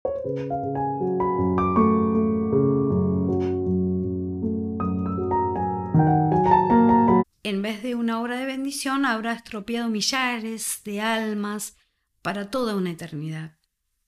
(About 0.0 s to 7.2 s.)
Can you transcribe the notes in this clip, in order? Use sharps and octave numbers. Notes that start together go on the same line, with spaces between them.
C#5
C5
C#3 B4
F5
C#3
G#5
F#3
B5
F#2
D6
A3 C#6
A3
C#3
F#2
F#3
F#2
F#2
A3
F#2 D#6
E6
F#3
A#5
F#3 G#5
D#3 G5
F#5
F#3 G#5
A#5
A5
A#3 A#5
A#5
F#3 B5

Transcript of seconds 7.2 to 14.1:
En vez de una obra de bendición, habrá estropeado millares de almas para toda una eternidad.